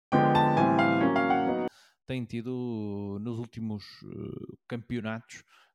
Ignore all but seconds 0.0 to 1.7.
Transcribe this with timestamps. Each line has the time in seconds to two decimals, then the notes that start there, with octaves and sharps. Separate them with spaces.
0.12 D3 F3 G#3 B3 G5
0.35 A5
0.56 A2 E3 G3 C4 G#5
0.79 F5
1.01 F#3 A#3 C#4
1.16 F5
1.30 F#5
1.45 F#3 B3 D#4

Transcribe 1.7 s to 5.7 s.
têm tido nos últimos campeonatos